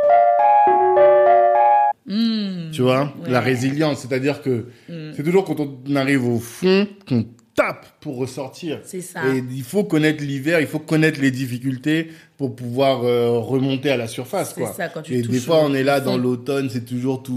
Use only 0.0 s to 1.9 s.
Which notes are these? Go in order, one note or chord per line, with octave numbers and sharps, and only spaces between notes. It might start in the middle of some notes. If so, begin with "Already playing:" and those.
Already playing: D5
F5
G#5
F#4
D5
F5
G#5